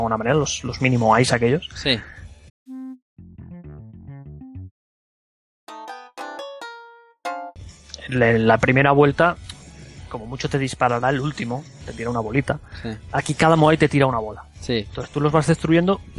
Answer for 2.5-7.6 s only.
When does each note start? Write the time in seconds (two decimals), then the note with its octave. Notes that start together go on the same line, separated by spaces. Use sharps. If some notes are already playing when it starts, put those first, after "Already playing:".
2.67 C4
3.18 F1
3.38 E1
3.51 F3
3.64 D2
3.78 A2
3.93 F1
4.07 C#3
4.26 D2
4.41 C4
4.55 F#2
5.68 A3 D#4
5.88 B3 G5
6.18 C3 E3 D4
6.39 C#5
6.61 A#4
7.25 C#4 D4 C5 F5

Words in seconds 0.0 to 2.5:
de alguna manera, los, los mínimo eyes aquellos, Sí.